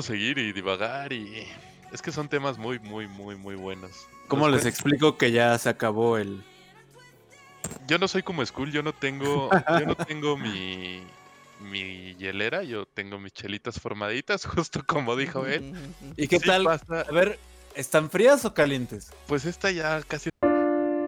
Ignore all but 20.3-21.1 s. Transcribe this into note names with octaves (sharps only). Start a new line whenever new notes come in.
D4 F4